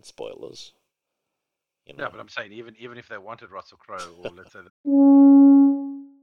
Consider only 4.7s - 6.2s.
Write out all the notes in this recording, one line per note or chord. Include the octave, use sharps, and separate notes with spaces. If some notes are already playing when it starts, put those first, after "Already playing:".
C#4